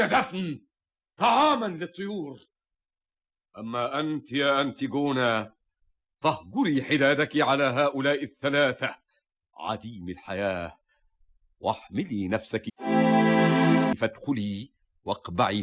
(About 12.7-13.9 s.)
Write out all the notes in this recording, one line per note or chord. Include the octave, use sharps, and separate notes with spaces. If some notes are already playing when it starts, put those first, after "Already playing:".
E3 A3 C4 E4 G4